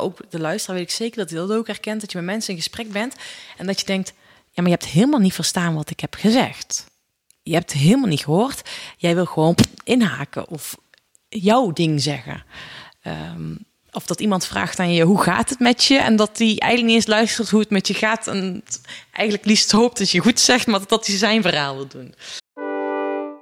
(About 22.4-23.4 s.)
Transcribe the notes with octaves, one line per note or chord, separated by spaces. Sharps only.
D4 G4 A4 B4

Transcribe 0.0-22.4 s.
Ook de luisteraar weet ik zeker dat hij dat ook herkent. Dat je met mensen in gesprek bent en dat je denkt, ja, maar je hebt helemaal niet verstaan wat ik heb gezegd. Je hebt helemaal niet gehoord. Jij wil gewoon inhaken of jouw ding zeggen. Ehm, of dat iemand vraagt aan je, hoe gaat het met je? En dat hij eigenlijk niet eens luistert hoe het met je gaat. En eigenlijk liefst hoopt dat je goed zegt, maar dat hij zijn verhaal wil doen.